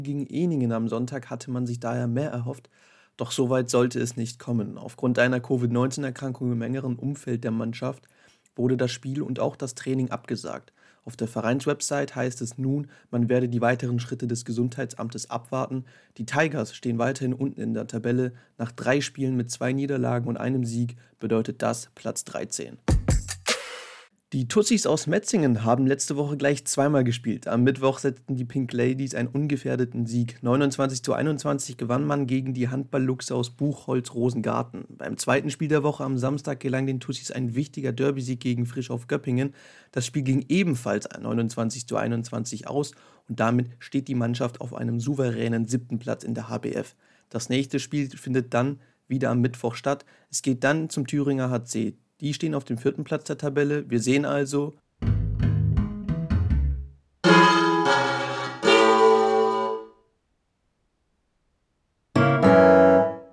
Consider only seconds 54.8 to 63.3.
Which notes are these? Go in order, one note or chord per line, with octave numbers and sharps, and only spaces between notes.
G#1 E2
D#2 G#2
G#3
E3
F2 G#2
C#2
E3 E4 G#4
B2
A2 A3 G4
C#3 A#3 E4
F#2 E3 C#4 A#4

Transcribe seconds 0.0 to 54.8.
gegen Eningen am Sonntag hatte man sich daher mehr erhofft. Doch so weit sollte es nicht kommen. Aufgrund einer Covid-19-Erkrankung im engeren Umfeld der Mannschaft wurde das Spiel und auch das Training abgesagt. Auf der Vereinswebsite heißt es nun, man werde die weiteren Schritte des Gesundheitsamtes abwarten. Die Tigers stehen weiterhin unten in der Tabelle. Nach drei Spielen mit zwei Niederlagen und einem Sieg bedeutet das Platz 13. Die Tussis aus Metzingen haben letzte Woche gleich zweimal gespielt. Am Mittwoch setzten die Pink Ladies einen ungefährdeten Sieg. 29 zu 21 gewann man gegen die Handball-Luchse aus Buchholz-Rosengarten. Beim zweiten Spiel der Woche am Samstag gelang den Tussis ein wichtiger Derby-Sieg gegen Frisch auf Göppingen. Das Spiel ging ebenfalls 29 zu 21 aus und damit steht die Mannschaft auf einem souveränen siebten Platz in der HBF. Das nächste Spiel findet dann wieder am Mittwoch statt. Es geht dann zum Thüringer HC. Die stehen auf dem vierten Platz der Tabelle. Wir sehen also,